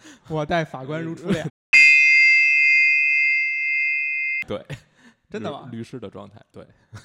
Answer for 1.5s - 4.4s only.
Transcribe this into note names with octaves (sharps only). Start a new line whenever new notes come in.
C7 D#7 E7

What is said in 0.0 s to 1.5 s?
我待法官如初恋。